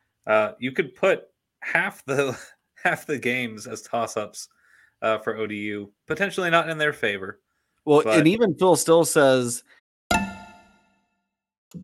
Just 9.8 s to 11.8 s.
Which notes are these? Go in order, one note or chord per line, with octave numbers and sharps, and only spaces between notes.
F5 A5